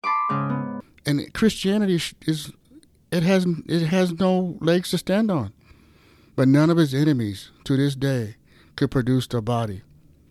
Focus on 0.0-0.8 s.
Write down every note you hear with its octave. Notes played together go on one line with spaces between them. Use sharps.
A5 B5 C6 D6
G#2 C#3
B3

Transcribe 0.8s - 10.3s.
and Christianity is it has it has no legs to stand on. But none of his enemies to this day could produce the body.